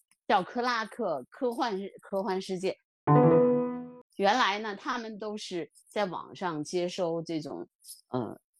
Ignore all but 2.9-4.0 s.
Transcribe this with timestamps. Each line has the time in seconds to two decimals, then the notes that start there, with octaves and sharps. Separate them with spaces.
3.07 D3
3.15 B3
3.23 E3
3.31 B3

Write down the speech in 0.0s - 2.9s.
叫克拉克科幻科幻世界。